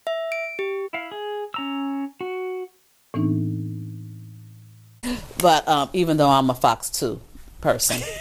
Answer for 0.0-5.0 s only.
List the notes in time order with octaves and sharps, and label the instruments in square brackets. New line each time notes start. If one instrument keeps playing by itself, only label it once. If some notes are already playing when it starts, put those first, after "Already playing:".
[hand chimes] E5
D7
G4
[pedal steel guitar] E4 F5
G#4
C#4 A#5 E6
F#4
[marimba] A2 E3 B3 C4 D4 D#4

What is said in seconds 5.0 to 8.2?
here. But um, even though I'm a Fox 2 person,